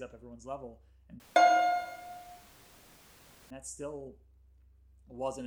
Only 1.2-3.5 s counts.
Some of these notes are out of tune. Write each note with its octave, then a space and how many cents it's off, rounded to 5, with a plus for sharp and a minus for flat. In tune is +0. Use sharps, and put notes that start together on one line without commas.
F5 +30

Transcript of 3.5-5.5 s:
that still wasn't